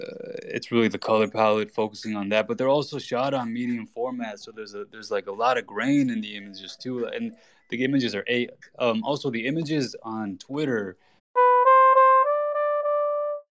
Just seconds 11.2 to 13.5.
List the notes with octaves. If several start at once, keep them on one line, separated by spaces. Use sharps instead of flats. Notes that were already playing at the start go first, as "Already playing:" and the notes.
B4
C5
C5
D5
D5
D5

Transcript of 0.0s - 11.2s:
it's really the color palette focusing on that. But they're also shot on medium format, so there's a there's like a lot of grain in the images too, and the images are eight. Um, also, the images on Twitter